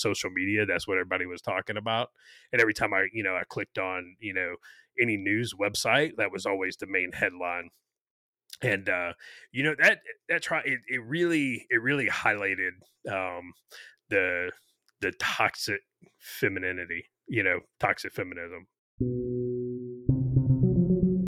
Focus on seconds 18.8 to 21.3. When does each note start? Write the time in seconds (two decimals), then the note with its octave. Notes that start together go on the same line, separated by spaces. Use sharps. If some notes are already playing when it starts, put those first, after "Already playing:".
19.00 B2
20.09 C3
20.36 C3
20.49 C3
20.63 F#3
20.76 F3
20.90 F#3
21.03 F#3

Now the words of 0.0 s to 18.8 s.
social media, that's what everybody was talking about, and every time I you know I clicked on you know any news website, that was always the main headline. And uh, you know that that try it, it really it really highlighted um, the the toxic femininity, you know, toxic feminism.